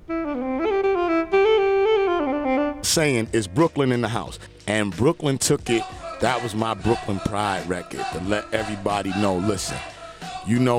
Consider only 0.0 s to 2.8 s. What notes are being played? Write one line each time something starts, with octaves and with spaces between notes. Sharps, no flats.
E4
D4
B3
C4
E4
A4
G4
G4
F4
E4
G4
A4
G4
A4
G4
F4
D4
C4
D4
C4
D4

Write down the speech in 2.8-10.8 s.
saying is Brooklyn in the house. And Brooklyn took it. That was my Brooklyn Pride record to let everybody know. Listen, you know